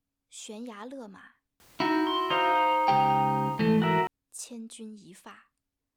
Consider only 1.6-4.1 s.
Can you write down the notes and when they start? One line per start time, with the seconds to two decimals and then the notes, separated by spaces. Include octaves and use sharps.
1.80 D#4 E4 F#4
2.07 C6
2.30 D#4 C5 F5
2.88 C#2 G4 G5
3.59 G#2 E3 A3
3.82 F#4 A#4 E5